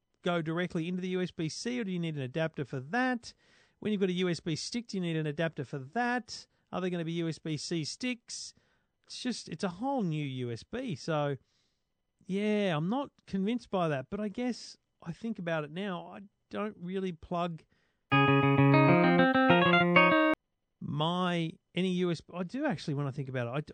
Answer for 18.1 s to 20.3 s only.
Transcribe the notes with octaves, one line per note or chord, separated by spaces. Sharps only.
C#3 G#4
C#3
C#3
C#3
D#4
F3
C4
C4
C4
F3 A#4
C#5
F3
F5
F3
D#4 C#5
D#4